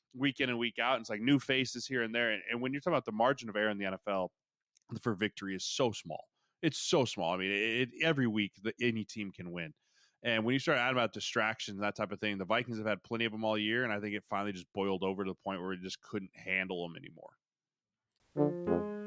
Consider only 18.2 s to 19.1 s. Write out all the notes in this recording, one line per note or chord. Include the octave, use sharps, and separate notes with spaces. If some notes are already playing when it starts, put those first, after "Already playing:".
D3 F3
F2 G#3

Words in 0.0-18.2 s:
week in and week out. And it's like new faces here and there, and, and when you're talking about the margin of error in the NFL for victory is so small. It's so small. I mean, it, it, every week the, any team can win. And when you start adding about distractions, that type of thing, the Vikings have had plenty of them all year, and I think it finally just boiled over to the point where we just couldn't handle them anymore.